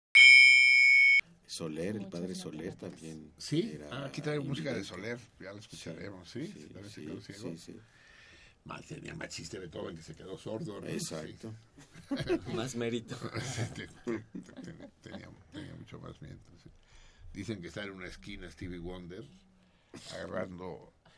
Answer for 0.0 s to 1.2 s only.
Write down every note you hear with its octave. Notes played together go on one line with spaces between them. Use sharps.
C#7 D7 G7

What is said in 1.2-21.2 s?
Soler, el padre Soler también. Sí, era Ah, aquí trae música de. Soler, ya lo escucharemos, ¿sí? Sí, sí, quedó ciego. sí, sí. Más tenía más chiste Beethoven que se quedó sordo, ¿no? Exacto. Sí. Más mérito. Tenía, tenía mucho más mérito. sí. Dicen que está en una esquina Stevie Wonder agarrando